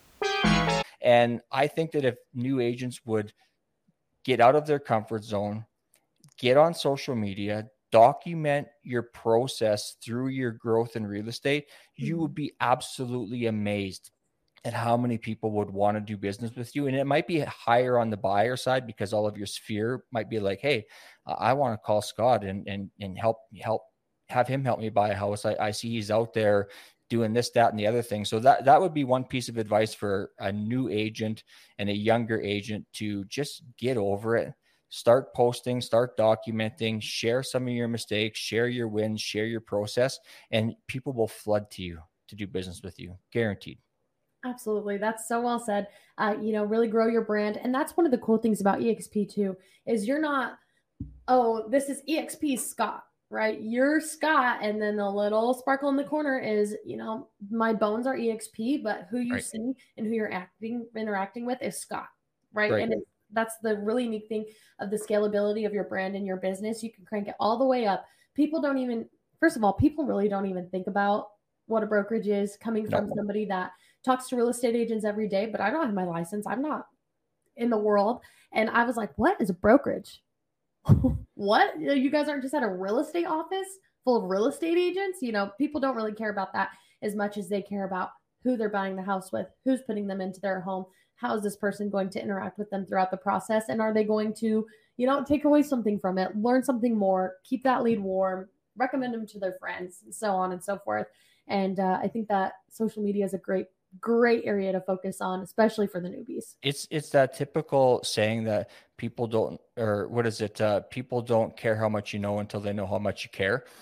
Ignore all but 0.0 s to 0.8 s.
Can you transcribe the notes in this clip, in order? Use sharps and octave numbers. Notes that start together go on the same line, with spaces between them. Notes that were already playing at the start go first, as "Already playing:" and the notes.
G4 G#4 G5
G#1 E3 G#3 B4 F5 C#6
A4 C#5 G#5 A#5